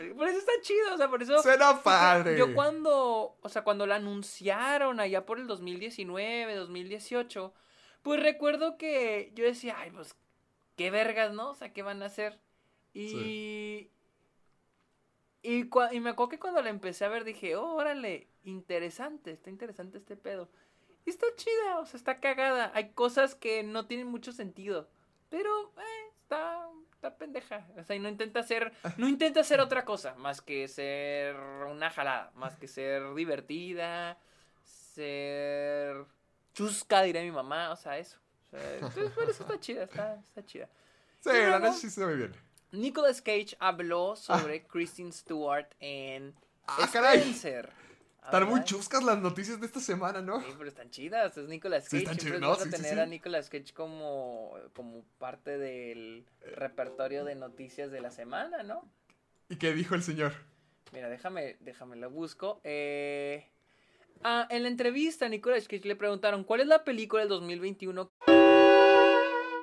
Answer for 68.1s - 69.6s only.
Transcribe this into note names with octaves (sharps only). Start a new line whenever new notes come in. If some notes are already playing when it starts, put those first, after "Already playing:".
E4 G4 B4 C#5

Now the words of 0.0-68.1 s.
por eso está chido, o sea, por eso... Suena padre. Yo cuando, o sea, cuando la anunciaron allá por el 2019, 2018, pues recuerdo que yo decía, ay, pues, qué vergas, ¿no? O sea, ¿qué van a hacer? Y... Sí. Y, y me acuerdo que cuando la empecé a ver dije, oh, órale, interesante, está interesante este pedo. Está chida, o sea, está cagada. Hay cosas que no tienen mucho sentido. Pero, eh, está, está pendeja. O sea, y no intenta hacer, no intenta hacer otra cosa más que ser una jalada, más que ser divertida, ser chusca, diré mi mamá, o sea, eso. O sea, entonces, por eso está chida, está, está chida. Sí, Y la luego, neta sí se ve bien. Nicolas Cage habló sobre Kristen Stewart en Ah, caray. Están muy chuscas las noticias de esta semana, ¿no? Sí, pero están chidas, es Nicolas Sí, Cage. están siempre chidas, no, sí, sí, tener sí. a Nicolas Cage como, como parte del repertorio de noticias de la semana, ¿no? ¿Y qué dijo el señor? Mira, déjame, déjame lo busco. Eh, ah, en la entrevista a Nicolas Cage le preguntaron, ¿cuál es la película del 2021